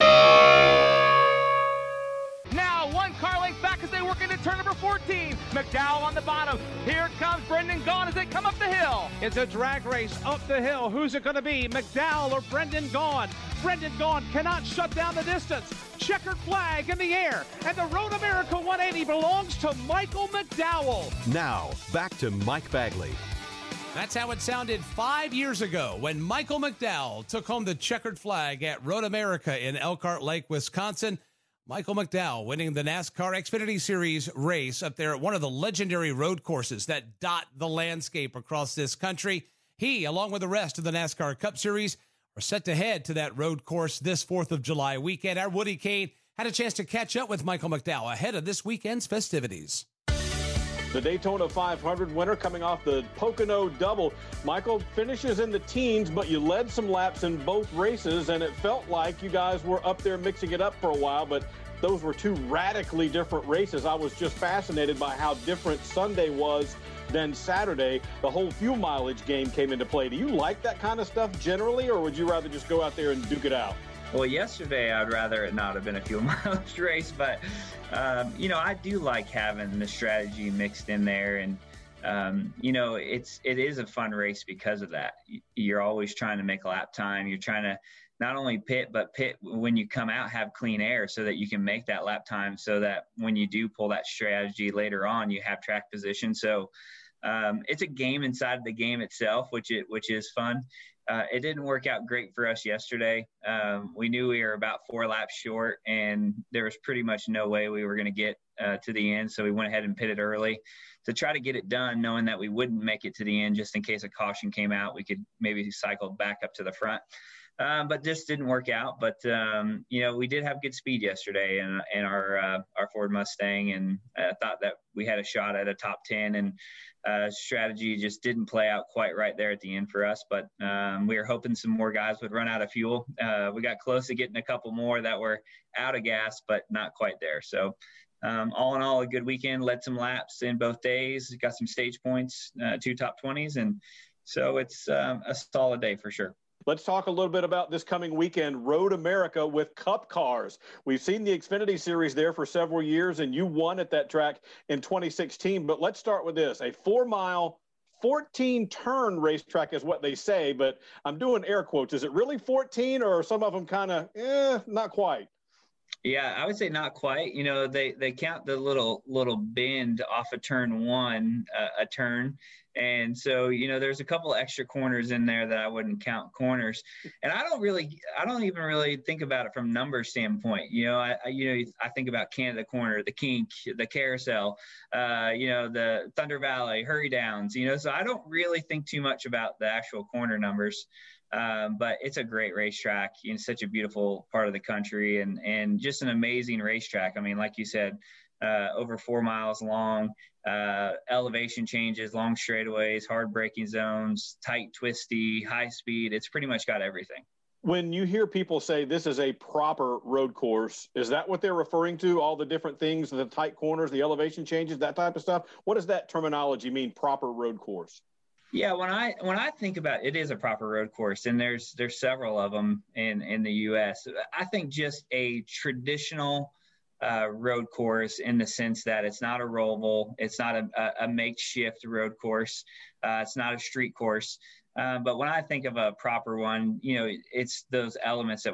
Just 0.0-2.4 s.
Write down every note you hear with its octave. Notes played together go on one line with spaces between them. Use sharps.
C#5 D#5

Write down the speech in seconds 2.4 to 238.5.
Now one car length back as they work into turn number 14. McDowell on the bottom. Here comes Brendan Gaughan as they come up the hill. It's a drag race up the hill. Who's it going to be, McDowell or Brendan Gaughan? Brendan Gaughan cannot shut down the distance. Checkered flag in the air, and the Road America 180 belongs to Michael McDowell. Now, back to Mike Bagley. That's how it sounded five years ago when Michael McDowell took home the checkered flag at Road America in Elkhart Lake, Wisconsin. Michael McDowell winning the NASCAR Xfinity Series race up there at one of the legendary road courses that dot the landscape across this country. He, along with the rest of the NASCAR Cup Series, are set to head to that road course this 4th of July weekend. Our Woody Cain had a chance to catch up with Michael McDowell ahead of this weekend's festivities. The Daytona 500 winner coming off the Pocono double. Michael finishes in the teens, but you led some laps in both races, and it felt like you guys were up there mixing it up for a while, but those were two radically different races. I was just fascinated by how different Sunday was than Saturday. The whole fuel mileage game came into play. Do you like that kind of stuff generally, or would you rather just go out there and duke it out? Well, yesterday I'd rather it not have been a fuel mileage race, but um, you know I do like having the strategy mixed in there, and um, you know it's it is a fun race because of that. You're always trying to make lap time. You're trying to not only pit but pit when you come out have clean air so that you can make that lap time so that when you do pull that strategy later on you have track position so um, it's a game inside the game itself which it which is fun uh, it didn't work out great for us yesterday um, we knew we were about four laps short and there was pretty much no way we were going to get uh, to the end. So we went ahead and pitted early to try to get it done, knowing that we wouldn't make it to the end just in case a caution came out. We could maybe cycle back up to the front. Um, but just didn't work out. But um, you know, we did have good speed yesterday in, in our uh, our Ford Mustang, and I thought that we had a shot at a top ten. And uh, strategy just didn't play out quite right there at the end for us. But um, we were hoping some more guys would run out of fuel. Uh, we got close to getting a couple more that were out of gas, but not quite there. So. Um, all in all, a good weekend. Led some laps in both days. Got some stage points, uh, two top twenties, and so it's um, a solid day for sure. Let's talk a little bit about this coming weekend, Road America with Cup Cars. We've seen the Xfinity Series there for several years, and you won at that track in 2016. But let's start with this a four mile 14 turn racetrack is what they say, but I'm doing air quotes. Is it really 14 or some of them kind of, eh, not quite? Yeah, I would say not quite. You know, they they count the little little bend off of turn one uh, a turn, and so you know there's a couple extra corners in there that I wouldn't count corners. And I don't really, I don't even really think about it from number standpoint. You know, I, I you know I think about Canada Corner, the Kink, the Carousel, uh, you know, the Thunder Valley, Hurry Downs. You know, so I don't really think too much about the actual corner numbers. Um, but it's a great racetrack in such a beautiful part of the country and, and just an amazing racetrack. I mean, like you said, uh, over four miles long, uh, elevation changes, long straightaways, hard braking zones, tight, twisty, high speed. It's pretty much got everything. When you hear people say this is a proper road course, is that what they're referring to? All the different things, the tight corners, the elevation changes, that type of stuff? What does that terminology mean, proper road course? Yeah, when I when I think about it, it is a proper road course, and there's there's several of them in in the U.S. I think just a traditional uh, road course in the sense that it's not a roval, it's not a, a makeshift road course, uh, it's not a street course. Um, but when I think of a proper one, you know, it's those elements that